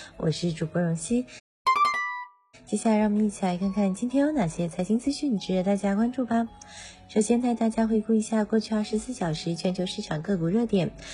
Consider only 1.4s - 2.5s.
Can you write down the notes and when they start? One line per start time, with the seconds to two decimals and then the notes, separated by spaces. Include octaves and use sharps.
1.67 C6
1.76 D6
1.85 C6
1.94 B5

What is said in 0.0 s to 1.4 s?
我是主播荣熙。